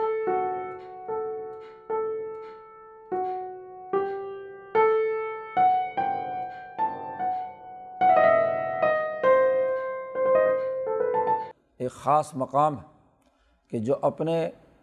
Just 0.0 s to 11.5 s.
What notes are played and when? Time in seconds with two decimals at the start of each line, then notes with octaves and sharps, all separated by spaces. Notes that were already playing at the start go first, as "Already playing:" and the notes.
Already playing: A4
0.27 F#4
1.08 A4
1.90 A4
3.12 F#4
3.93 G4
4.75 A4
5.57 F#5
5.97 G5
6.79 A5
7.19 F#5
8.01 F#5
8.09 E5
8.16 D#5
8.24 E5
8.82 D#5
9.23 C5
10.15 C5
10.25 C5
10.35 D#5
10.46 C5
10.87 A4
11.00 B4
11.14 A5
11.27 A5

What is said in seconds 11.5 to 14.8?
ایک خاص مقام ہے کہ جو اپنے